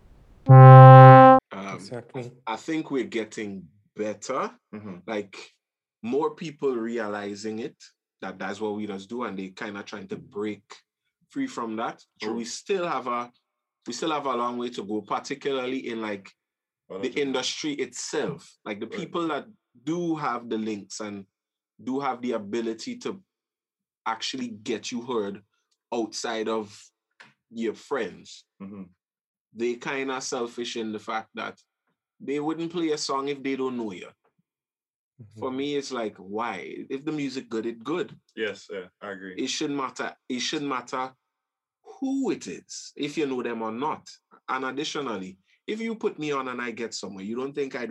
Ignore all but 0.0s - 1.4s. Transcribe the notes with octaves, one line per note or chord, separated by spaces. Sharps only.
C3 C4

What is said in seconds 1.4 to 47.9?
Um, exactly. I think we're getting better. Mhm. Like more people realizing it that that's what we just do, and they kind of trying to break free from that. But we still have a we still have a long way to go, particularly in like the industry itself, like the Right. people that do have the links and do have the ability to actually get you heard outside of your friends, Mhm. They kind of selfish in the fact that they wouldn't play a song if they don't know you. For Mhm. me, it's like, why? If the music good, it good. Yes, yeah, I agree. It shouldn't matter. It shouldn't matter who it is, if you know them or not. And additionally, if you put me on and I get somewhere, you don't think I'd